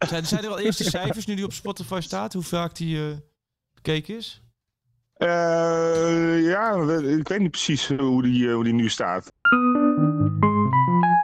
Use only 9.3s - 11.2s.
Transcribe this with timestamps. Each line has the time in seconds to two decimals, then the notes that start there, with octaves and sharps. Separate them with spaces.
9.45 F6
9.52 B3 D#6
9.75 D4
9.97 D#3
10.20 G#2
10.43 G#3 C6
10.65 C3
10.73 B5
10.88 F3
11.03 G#5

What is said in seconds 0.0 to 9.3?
Zijn, zijn er al eerste cijfers nu die op Spotify staat? Hoe vaak die bekeken is? Eh, ja, ik weet niet precies hoe die, eh, hoe die nu staat.